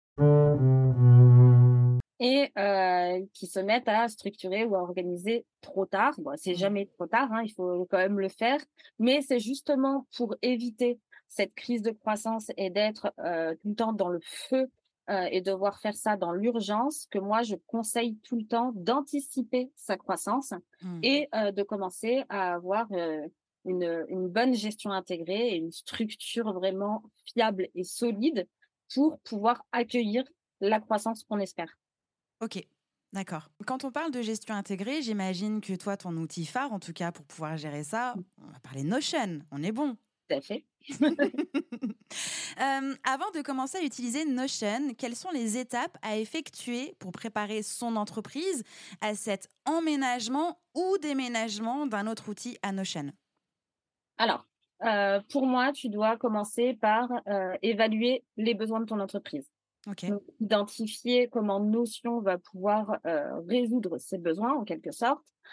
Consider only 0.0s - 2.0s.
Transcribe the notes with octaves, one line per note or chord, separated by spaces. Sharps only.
D3
C3
B2